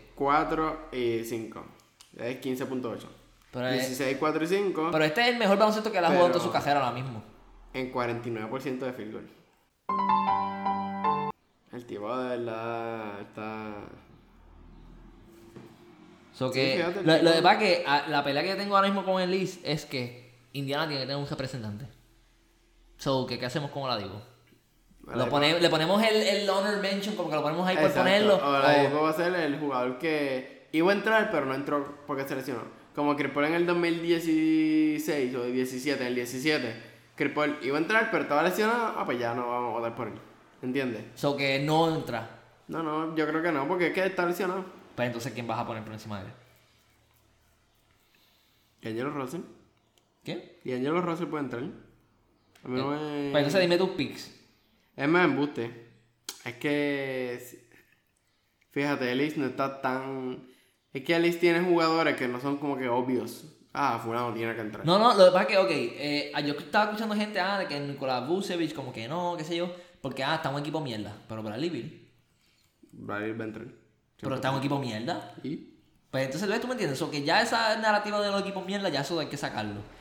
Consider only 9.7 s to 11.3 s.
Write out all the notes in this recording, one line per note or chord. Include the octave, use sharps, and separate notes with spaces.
G3 C6
B5
A5 C6
G2 G5 B5
G2 G5 B5
D3 A5 C6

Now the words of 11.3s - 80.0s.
El tipo de verdad está... So Sí, que, lo, lo que pasa es que la pelea que yo tengo ahora mismo con el East es que Indiana tiene que tener un representante. So, que, ¿qué hacemos digo? Vale, Lo pone- le ponemos el, el honor mention, como que lo ponemos ahí por Exacto. ponerlo. Ahora o- va a ser el jugador que iba a entrar, pero no entró porque se lesionó. Como Paul en el 2016 o 17, el 17. Chris Paul iba a entrar, pero estaba lesionado. Ah, pues ya no vamos a votar por él. ¿Entiendes? so que no entra. No, no, yo creo que no, porque es que está lesionado. Pues entonces, ¿quién vas a poner por encima de él? ¿Y Angelo Russell? ¿Quién? ¿Y Angelo Russell puede entrar? A mí no me... Pues entonces dime tus picks. Es más embuste. Es que. Fíjate, Ellis no está tan. Es que Ellis tiene jugadores que no son como que obvios. Ah, fulano tiene que entrar. No, no, lo que pasa es que, ok, eh, yo estaba escuchando gente, ah, de que Nicolás Vucevic, como que no, qué sé yo, porque, ah, está un equipo mierda, pero Bradley Bill, Bradley va a entrar. pero está un equipo mierda. Y. Pues entonces, ¿ves? ¿Tú me entiendes? O que ya esa narrativa de los equipos mierda, ya eso hay que sacarlo.